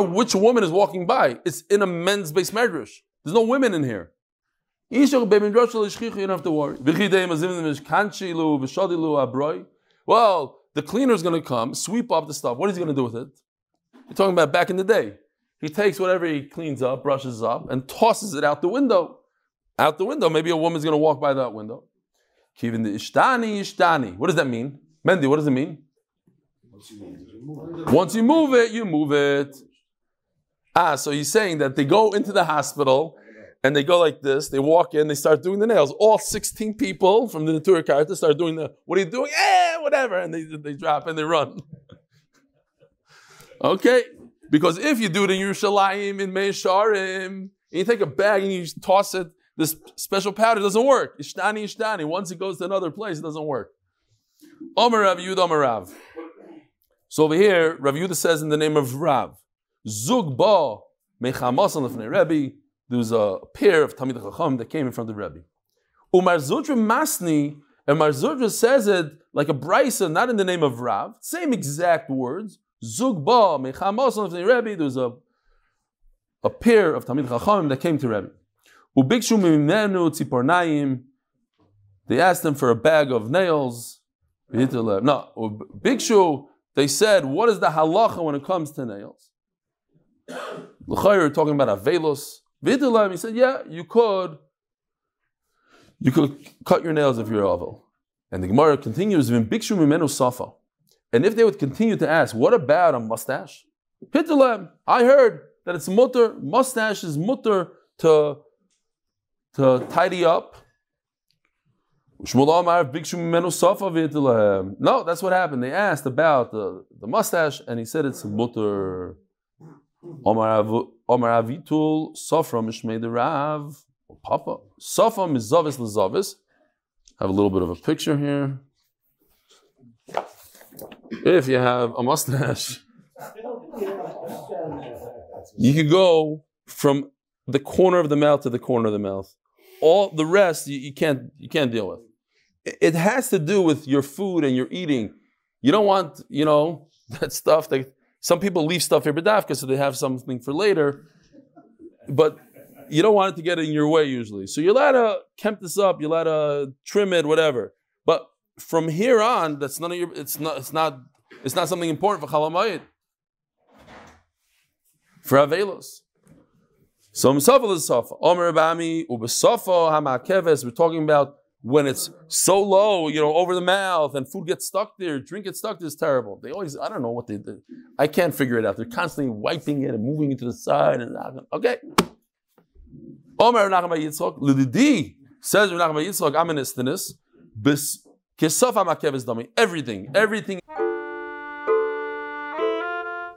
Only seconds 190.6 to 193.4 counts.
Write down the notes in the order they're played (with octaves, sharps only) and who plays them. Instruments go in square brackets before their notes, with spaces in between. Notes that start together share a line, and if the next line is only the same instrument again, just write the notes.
[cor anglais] D#4
[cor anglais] D4 [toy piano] F4 A4 D5 G5
[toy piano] F#4 A4 C5
[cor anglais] D#4
[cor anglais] E4 [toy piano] F#4 A4 C5
[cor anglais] F4
F4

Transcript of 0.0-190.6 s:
which woman is walking by? It's in a men's base medrash. There's no women in here. Isha, you don't have to worry. Well, the cleaner is going to come, sweep up the stuff. What is he going to do with it? You're talking about back in the day. He takes whatever he cleans up, brushes up, and tosses it out the window out the window. Maybe a woman's going to walk by that window. Kivin the ishtani ishtani. What does that mean? Mendy, what does it mean? Once you move it, you move it. Ah, so he's saying that they go into the hospital and they go like this. They walk in, they start doing the nails. All 16 people from the Neturei Karta start doing the, what are you doing? Eh, whatever. And they, they drop and they run. okay? Because if you do it in Yerushalayim, in Mea Shearim, and you take a bag and you toss it this special powder doesn't work. Ishtani, ishtani. Once it goes to another place, it doesn't work. Omer Rav Yud Omer Rav. So over here, Rav Yudah says in the name of Rav, Zug ba mechamasan lefnei Rebbe. There was a pair of Talmid Chacham that came in front of the Rebbe. Umar Zudra Masni, and Mar Zudra says it like a brisa, not in the name of Rav. Same exact words. Zug ba mechamasan lefnei Rebbe. There was a a pair of Talmid Chacham that came to Rebbe. Ubikshu mimenu tzipornayim. They asked him for a bag of nails. No, Bikshu, they said, what is the halacha when it comes to nails? L'chayr talking about avelos. V'itilam, he said, yeah, you could, you could cut your nails if you're avel. And the Gemara continues, Bikshu mimenu safa. And if they would continue to ask, what about a mustache? Hitilam, I heard that it's mutter, mustache is mutter to to tidy up. No, that's what happened. They asked about the, the mustache, and he said it's mutter. Omar avitul sofra mishmei the rav papa sofra mizavis lezavis. Have a little bit of a picture here. If you have a mustache, you could go from the corner of the mouth to the corner of the mouth all the rest you, you, can't you can't deal with. It has to do with your food and your eating. You don't want you know that stuff that some people leave stuff here bedafka so they have something for later, but you don't want it to get in your way usually. So you let to kemp this up, you let to trim it, whatever. But from here on, that's none of your. It's not. It's not. It's not something important for chalamayit. For avelos. So Misafa is Safa. Omer Abami, Ubesafa, Hamakeves, we're talking about when it's so low, you know, over the mouth and food gets stuck there, drink gets stuck there is terrible. They always, I don't know what they do. I can't figure it out. They're constantly wiping it and moving it to the side and okay. Omer Nachman Yitzchok, Lididi, says Nachman Yitzchok, I'm bis. Everything, everything